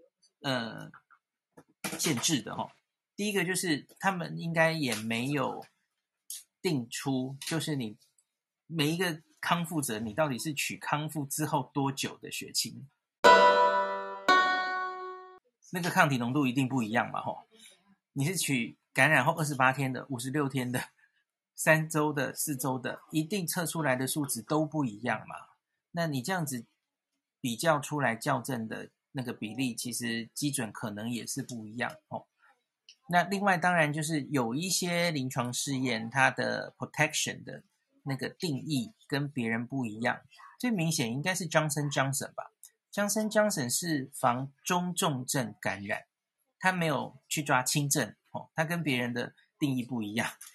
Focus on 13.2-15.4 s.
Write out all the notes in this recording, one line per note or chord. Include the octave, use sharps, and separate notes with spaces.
G3 B4 E5
F#4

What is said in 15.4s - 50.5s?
那个抗体浓度一定不一样嘛？吼，你是取感染后二十八天的、五十六天的、三周的、四周的，一定测出来的数值都不一样嘛？那你这样子比较出来校正的那个比例，其实基准可能也是不一样哦。那另外当然就是有一些临床试验，它的 protection 的 那个定义跟别人不一样，最明显应该是 Johnson Johnson 吧。Johnson Johnson 是防中重症感染，他没有去抓轻症哦，他跟别人的定义不一样，